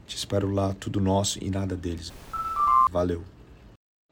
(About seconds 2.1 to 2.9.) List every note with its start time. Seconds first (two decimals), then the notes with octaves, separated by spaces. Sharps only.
2.33 E6
2.45 E6
2.56 D6
2.67 C6